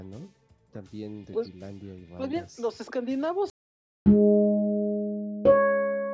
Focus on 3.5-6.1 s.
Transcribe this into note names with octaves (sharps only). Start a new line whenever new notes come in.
G#3
C#5